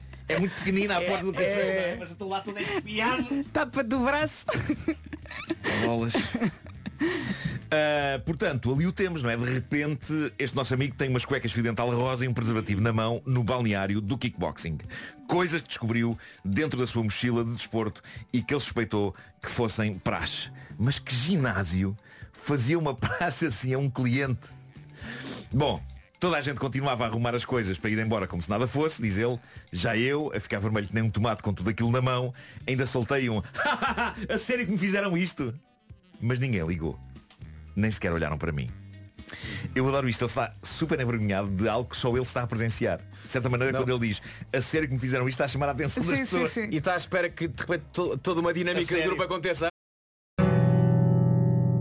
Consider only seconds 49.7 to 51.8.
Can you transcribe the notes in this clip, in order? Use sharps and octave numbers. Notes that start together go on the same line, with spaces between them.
G2 B2 E3 F#3